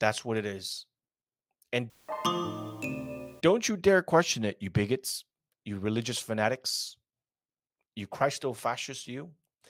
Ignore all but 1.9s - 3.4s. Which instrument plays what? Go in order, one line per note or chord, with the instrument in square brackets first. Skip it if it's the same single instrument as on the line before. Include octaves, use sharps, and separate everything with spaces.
[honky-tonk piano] D#5 A5 C6
[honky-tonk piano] F3 [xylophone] C6 D6 D#6
[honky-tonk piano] A2 D#4
[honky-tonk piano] D2 C3 D5 [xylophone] D#7 E7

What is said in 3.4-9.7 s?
don't you dare question it, you bigots, you religious fanatics, you Christo fascists, you.